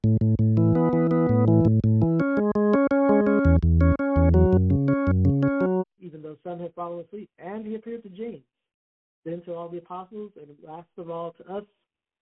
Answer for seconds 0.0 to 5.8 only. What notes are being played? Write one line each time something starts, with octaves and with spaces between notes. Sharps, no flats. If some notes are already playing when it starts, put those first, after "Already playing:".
A2
A2
A2
E3
B3
E3
B3
A2
E3
A2
A2
E3
C#4
G#3
G#3
C#4
C#4
G#3
C#4
E2
E2
C#4
C#4
E2
F#3
F#2
C#3
C#4
F#2
C#3
C#4
F#3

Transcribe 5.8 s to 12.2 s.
even though some have fallen asleep. And he appeared to James, then to all the apostles, and last of all to us,